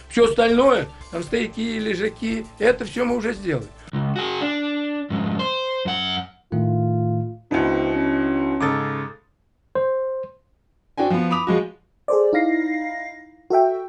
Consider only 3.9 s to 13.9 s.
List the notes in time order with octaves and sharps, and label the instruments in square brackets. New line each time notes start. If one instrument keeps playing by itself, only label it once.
[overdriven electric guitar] C#2
F#4 G#4
D4
F2 G#2
C5
F#2 F#5
[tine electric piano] A2 D#3 A3 [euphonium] F4
[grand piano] C#2 B2 [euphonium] C4 [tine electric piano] D4 E4 F#4
[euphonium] C#4
[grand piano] G#2 C#3 A4 [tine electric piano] D6 D#6 A6
[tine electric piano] C5
[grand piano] C4 D4 F#4 G5 G#5
F3 B3
B5 D6 D#6 F7
F3 G#3 F#4
[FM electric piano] G#4 A4 C5 D5
D#4 E4 F5 A#6 C7
F#4 A4 E5 G5